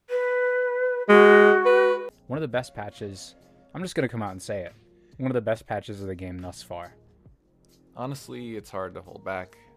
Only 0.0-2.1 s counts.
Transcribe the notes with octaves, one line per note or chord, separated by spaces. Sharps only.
B4
G#3 F#4
B4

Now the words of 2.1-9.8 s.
One of the best patches. I'm just going to come out and say it. One of the best patches of the game thus far. Honestly, it's hard to hold back.